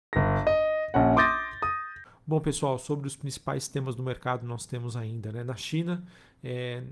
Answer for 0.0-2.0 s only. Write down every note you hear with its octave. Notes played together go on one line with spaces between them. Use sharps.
G1 A#6
D#5
A#1 C#4 F#5
C6 D6 D#6 G6 A6 A#6
D#6